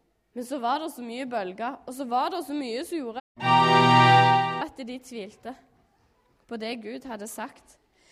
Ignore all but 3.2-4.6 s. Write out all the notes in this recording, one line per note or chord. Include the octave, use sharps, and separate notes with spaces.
B2 E3 G4 A#5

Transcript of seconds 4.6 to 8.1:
at de tvilte på det Gud hadde sagt.